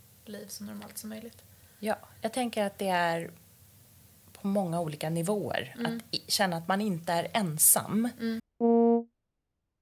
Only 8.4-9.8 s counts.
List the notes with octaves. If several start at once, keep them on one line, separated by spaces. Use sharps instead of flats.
A#3